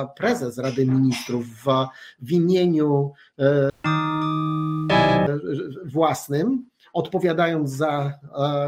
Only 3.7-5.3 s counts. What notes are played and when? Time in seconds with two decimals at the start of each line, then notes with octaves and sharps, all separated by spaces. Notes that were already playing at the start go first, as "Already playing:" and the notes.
3.84 D#3 D#4 D6 D#6
4.22 D6 D#6
4.90 B1 C3 F#3 E4 G4 D5 D#5 G#5